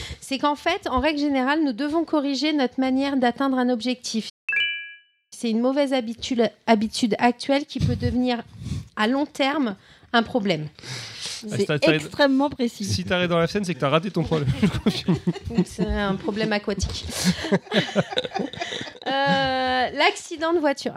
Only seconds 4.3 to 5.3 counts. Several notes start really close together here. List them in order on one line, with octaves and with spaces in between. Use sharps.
E7 G#6 D7 F#7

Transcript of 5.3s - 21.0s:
C'est une mauvaise habitude, habitude actuelle qui peut devenir à long terme un problème. Ah, C'est extrêmement précis. Si t'arrêtes dans la scène, c'est que t'as raté ton problème. C'est un problème aquatique. Euh, l'accident de voiture.